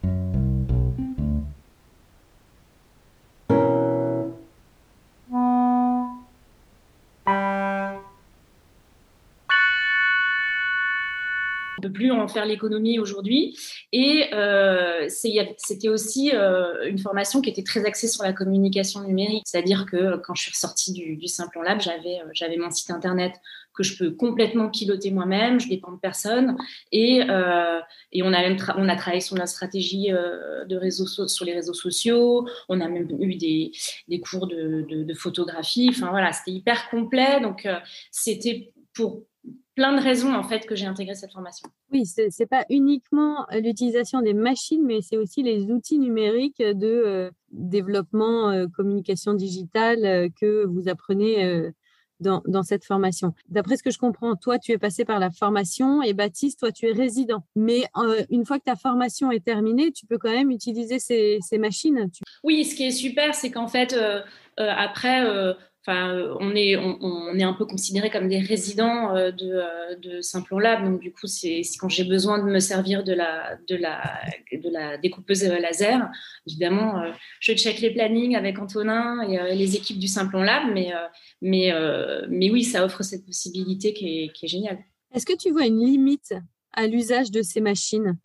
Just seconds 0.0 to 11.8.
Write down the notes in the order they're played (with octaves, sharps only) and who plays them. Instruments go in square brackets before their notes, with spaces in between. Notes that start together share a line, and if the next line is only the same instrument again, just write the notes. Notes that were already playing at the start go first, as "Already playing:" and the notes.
[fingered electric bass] F#2
C2
B1
C4
D2
[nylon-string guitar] B2 E3 C4 C#4 A#4
[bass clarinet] B3
[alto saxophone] G3 [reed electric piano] B5
[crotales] C#6 F#6 A6 C#7 F#7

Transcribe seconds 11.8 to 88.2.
peut plus en faire l'économie aujourd'hui. Et c'était aussi une formation qui était très axée sur la communication numérique, c'est-à-dire que quand je suis ressortie du, du Simplon Lab, j'avais j'avais mon site internet que je peux complètement piloter moi-même, je dépends de personne. Et, euh, et on a même on a travaillé sur la stratégie euh, de réseaux sur les réseaux sociaux. On a même eu des, des cours de, de, de, photographie. Enfin voilà, c'était hyper complet. Donc euh, c'était pour plein de raisons en fait que j'ai intégré cette formation. Oui, c'est pas uniquement l'utilisation des machines, mais c'est aussi les outils numériques de euh, développement euh, communication digitale que vous apprenez dans, cette formation. D'après ce que je comprends, toi, tu es passé par la formation et Baptiste, toi, tu es résident. Mais euh, une fois que ta formation est terminée, tu peux quand même utiliser ces, machines. Oui, ce qui est super, c'est qu'en fait, euh, euh, après, Enfin, on est, on, est un peu considéré comme des résidents de, de Simplon Lab. Donc, du coup, c'est quand j'ai besoin de me servir de la, de la, de la découpeuse laser, évidemment, je check les plannings avec Antonin et les équipes du Simplon Lab. Mais, mais, mais oui, ça offre cette possibilité qui est, qui est géniale. Est-ce que tu vois une limite à l'usage de ces machines